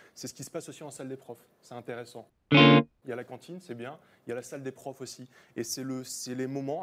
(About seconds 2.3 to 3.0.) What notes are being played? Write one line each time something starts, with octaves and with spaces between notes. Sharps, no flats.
D3 A#3 C#4 F4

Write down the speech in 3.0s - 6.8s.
Il y a la cantine, c'est bien. Il y a la salle des profs aussi. Et c'est le, c'est les moments.